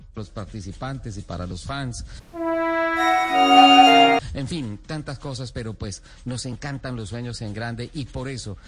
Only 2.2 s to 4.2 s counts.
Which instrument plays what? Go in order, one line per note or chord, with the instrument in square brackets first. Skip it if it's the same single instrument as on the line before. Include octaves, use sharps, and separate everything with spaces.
[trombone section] E4
[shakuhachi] F#5 [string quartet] A#6
[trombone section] F#2 [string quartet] C#4 D#6 F6
[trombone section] C3 D#3 A#4 [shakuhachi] F5